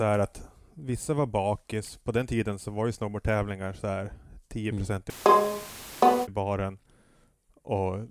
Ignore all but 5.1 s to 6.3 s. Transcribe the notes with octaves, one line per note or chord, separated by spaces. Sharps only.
G#3
B3